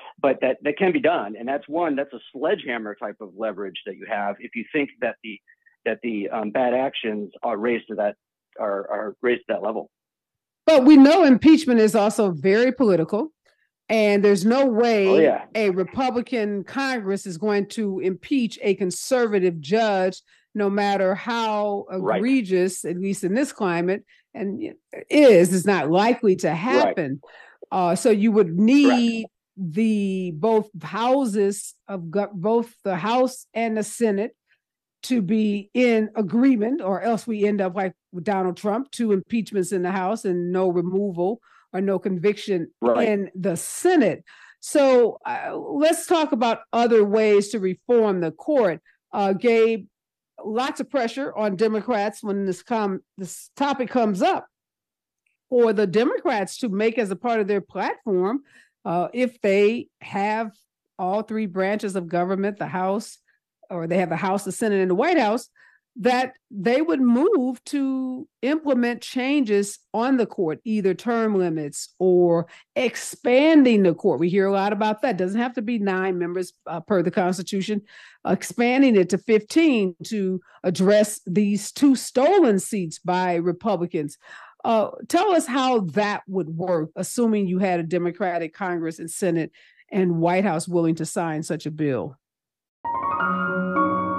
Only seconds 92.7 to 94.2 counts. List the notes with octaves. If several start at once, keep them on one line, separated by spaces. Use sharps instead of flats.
A#5
C6
C#6
D#6
F#3 F6
F#3
D#4 C#6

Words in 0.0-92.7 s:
but that that can be done, and that's one that's a sledgehammer type of leverage that you have if you think that the that the um, bad actions are raised to that are are raised to that level. But we know impeachment is also very political. And there's no way oh, yeah. a Republican Congress is going to impeach a conservative judge no matter how egregious, right. at least in this climate, and is is not likely to happen. Right. Uh, so you would need the both houses of go- both the House and the Senate to be in agreement, or else we end up like with Donald Trump, two impeachments in the House and no removal or no conviction right. in the Senate. So uh, let's talk about other ways to reform the court. Uh, Gabe, lots of pressure on Democrats when this come this topic comes up for the Democrats to make as a part of their platform uh, if they have all three branches of government, the House, or they have the House, the Senate, and the White House, that they would move to implement changes on the court, either term limits or expanding the court. We hear a lot about that. Doesn't have to be nine members uh, per the Constitution, expanding it to 15 to address these two stolen seats by Republicans. Uh, tell us how that would work, assuming you had a Democratic Congress and Senate and White House willing to sign such a bill.